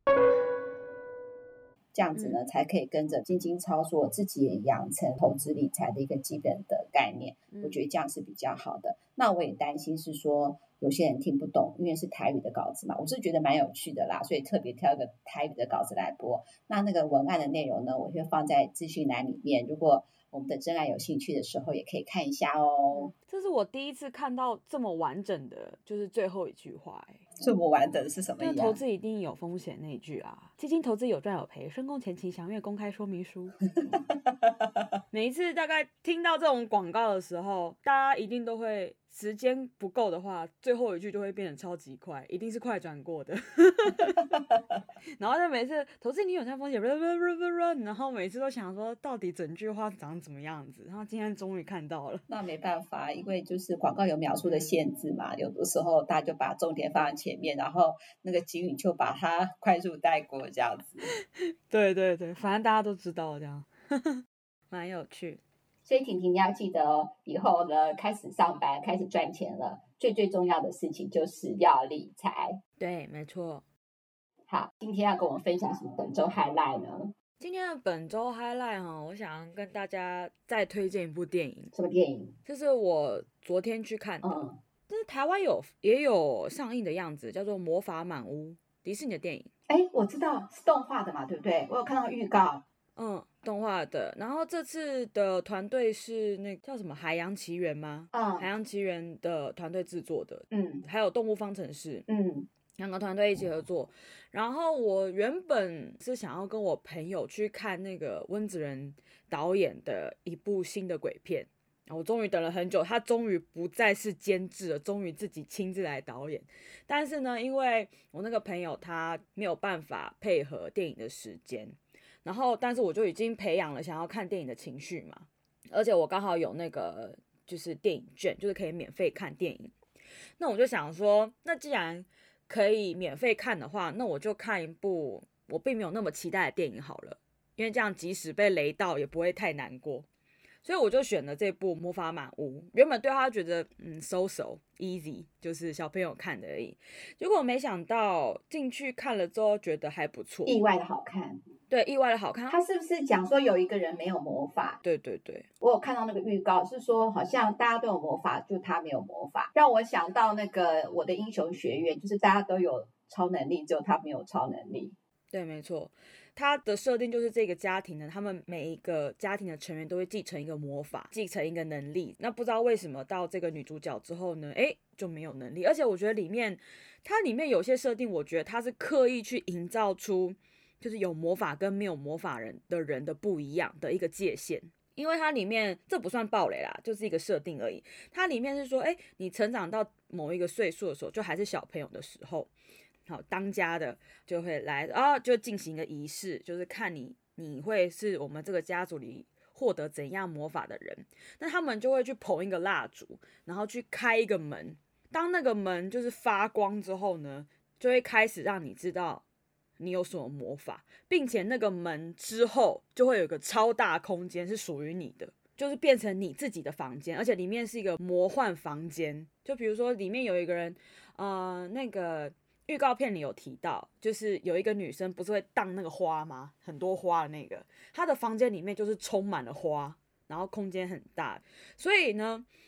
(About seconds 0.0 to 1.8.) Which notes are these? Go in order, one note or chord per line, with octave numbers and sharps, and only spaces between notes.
C#5
B4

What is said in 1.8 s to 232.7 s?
这样子呢，才可以跟着基金操作，自己也养成投资理财的一个基本的概念。我觉得这样是比较好的。那我也担心是说有些人听不懂，因为是台语的稿子嘛。我是觉得蛮有趣的啦，所以特别挑一个台语的稿子来播。那那个文案的内容呢，我会放在资讯栏里面。如果我们的真爱有兴趣的时候，也可以看一下哦。这是我第一次看到这么完整的，就是最后一句话，哎，这么完整的是什么意思？投资一定有风险那一句啊，基金投资有赚有赔，申购前请详阅公开说明书。每一次大概听到这种广告的时候，大家一定都会。时间不够的话，最后一句就会变得超级快，一定是快转过的。然后就每次投资你有这样风险，然后每次都想说到底整句话长怎么样子。然后今天终于看到了，那没办法，因为就是广告有描述的限制嘛，有的时候大家就把重点放在前面，然后那个警语就把它 快速带过这样子。对对对，反正大家都知道这样，蛮有趣。所以婷婷你要记得哦，以后呢，开始上班，开始赚钱了，最最重要的事情就是要理财。对，没错。好，今天要跟我们分享什么本周 highlight 呢？今天的本周 highlight 哈，我想跟大家再推荐一部电影。什么电影？就是我昨天去看的，嗯，就是台湾有也有上映的样子，叫做《魔法满屋》，迪士尼的电影。哎，我知道是动画的嘛，对不对？我有看到预告。嗯，动画的。然后这次的团队是那个叫什么《海洋奇缘》吗？嗯，《海洋奇缘》的团队制作的。嗯，还有《动物方程式》。嗯，两个团队一起合作。然后我原本是想要跟我朋友去看那个温子仁导演的一部新的鬼片。我终于等了很久，他终于不再是监制了，终于自己亲自来导演。但是呢，因为我那个朋友他没有办法配合电影的时间。然后，但是我就已经培养了想要看电影的情绪嘛，而且我刚好有那个就是电影券，就是可以免费看电影。那我就想说，那既然可以免费看的话，那我就看一部我并没有那么期待的电影好了，因为这样即使被雷到也不会太难过。所以我就选了这部《魔法满屋》，原本对他觉得嗯，so so easy，就是小朋友看的而已。结果没想到进去看了之后，觉得还不错，意外的好看。对，意外的好看。他是不是讲说有一个人没有魔法？对对对，我有看到那个预告，是说好像大家都有魔法，就他没有魔法，让我想到那个我的英雄学院，就是大家都有超能力，只有他没有超能力。对，没错，他的设定就是这个家庭呢，他们每一个家庭的成员都会继承一个魔法，继承一个能力。那不知道为什么到这个女主角之后呢，诶，就没有能力。而且我觉得里面，它里面有些设定，我觉得它是刻意去营造出，就是有魔法跟没有魔法人的人的不一样的一个界限。因为它里面这不算暴雷啦，就是一个设定而已。它里面是说，诶，你成长到某一个岁数的时候，就还是小朋友的时候。好，当家的就会来啊，就进行一个仪式，就是看你你会是我们这个家族里获得怎样魔法的人。那他们就会去捧一个蜡烛，然后去开一个门。当那个门就是发光之后呢，就会开始让你知道你有什么魔法，并且那个门之后就会有个超大空间是属于你的，就是变成你自己的房间，而且里面是一个魔幻房间。就比如说里面有一个人，呃，那个。预告片里有提到，就是有一个女生不是会荡那个花吗？很多花的那个，她的房间里面就是充满了花，然后空间很大。所以呢，